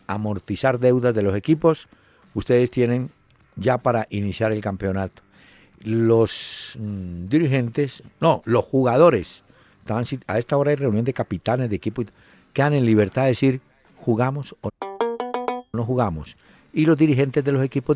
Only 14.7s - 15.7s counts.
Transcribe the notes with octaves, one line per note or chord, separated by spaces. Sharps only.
G3
A#3
B3
B3
B3